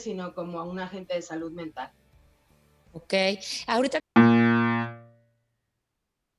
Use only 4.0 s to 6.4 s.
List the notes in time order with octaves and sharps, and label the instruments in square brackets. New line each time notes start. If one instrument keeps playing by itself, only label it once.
[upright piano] A#2